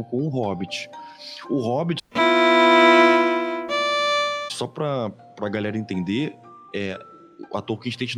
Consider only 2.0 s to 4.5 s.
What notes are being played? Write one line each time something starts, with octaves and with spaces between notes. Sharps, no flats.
B3 E4 F4
D5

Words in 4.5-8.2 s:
só para a galera entender, é, a Tolkien State